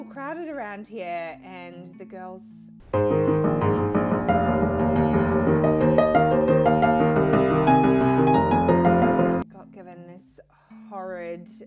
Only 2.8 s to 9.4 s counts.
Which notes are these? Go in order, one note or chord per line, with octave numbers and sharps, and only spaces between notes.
G#2 C5
D#3
D#3
A#1
G#2
G#2
A#1
A#1
F1 F5
D#2
F1
D#2
D#2
F1
D#2
D#3
D#2 D#5
D#2 C5
D#2 D#5
D#3 F5
D#2 C5
D#3 C5
D#2 F5
D#2 F5
D#3
C2
C2
D#3
C3 G#5
C2
C3
D#3
G#5
F1 A#5
F2 G#5
F3 A#5
F1 F5
F2 F5
F3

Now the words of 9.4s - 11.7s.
got given this horrid